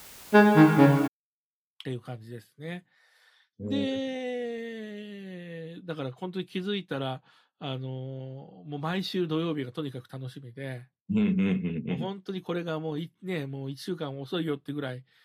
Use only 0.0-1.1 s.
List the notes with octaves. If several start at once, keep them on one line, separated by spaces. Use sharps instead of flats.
G#3
D#3
C#3